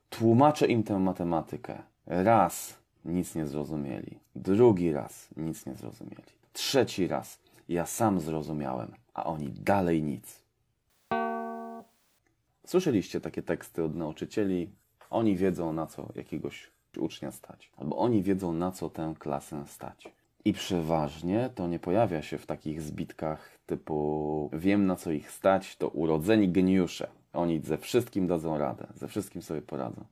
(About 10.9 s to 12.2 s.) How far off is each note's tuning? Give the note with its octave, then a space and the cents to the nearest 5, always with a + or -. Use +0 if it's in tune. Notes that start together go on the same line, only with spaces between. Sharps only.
A#3 -30 F#4 +45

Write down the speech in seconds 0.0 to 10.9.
Tłumaczę im tę matematykę. Raz nic nie zrozumieli. Drugi raz nic nie zrozumieli. Trzeci raz ja sam zrozumiałem, a oni dalej nic.